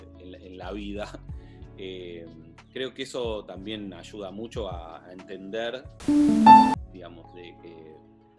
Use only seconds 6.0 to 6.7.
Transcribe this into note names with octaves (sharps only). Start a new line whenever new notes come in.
D4
A3
C4 A5